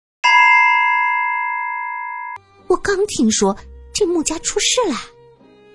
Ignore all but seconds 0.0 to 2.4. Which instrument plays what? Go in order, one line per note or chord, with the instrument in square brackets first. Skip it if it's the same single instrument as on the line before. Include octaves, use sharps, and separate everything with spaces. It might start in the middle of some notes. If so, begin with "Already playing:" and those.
[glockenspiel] A#5 B5 G#6 C7 E7